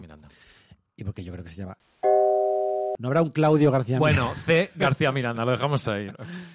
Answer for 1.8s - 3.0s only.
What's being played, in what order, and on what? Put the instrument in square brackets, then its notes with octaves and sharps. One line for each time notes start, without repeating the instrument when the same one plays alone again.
[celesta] G4 C5 D#5 F#5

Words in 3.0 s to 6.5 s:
¿No habrá un Claudio García Miranda? Bueno, C. García Miranda, lo dejamos ahí.